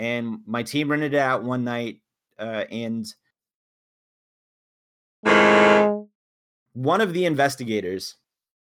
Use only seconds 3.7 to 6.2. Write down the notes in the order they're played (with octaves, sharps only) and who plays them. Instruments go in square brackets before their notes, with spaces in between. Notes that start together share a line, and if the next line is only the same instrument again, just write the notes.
[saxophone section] F2 A2 D#3 [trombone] G#3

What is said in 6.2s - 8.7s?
one of the investigators,